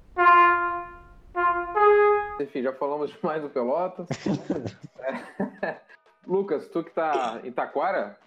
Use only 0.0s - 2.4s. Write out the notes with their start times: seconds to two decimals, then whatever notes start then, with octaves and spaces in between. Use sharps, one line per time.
0.18 F4
1.36 F4
1.75 G#4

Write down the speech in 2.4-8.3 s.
enfim, já falamos demais do Pelotas. é. Lucas, tu que tá em Taquara,